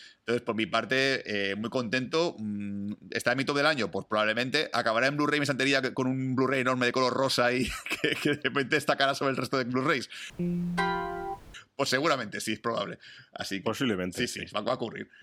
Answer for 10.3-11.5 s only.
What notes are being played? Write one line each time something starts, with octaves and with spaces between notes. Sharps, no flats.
F3
F4 G4 B5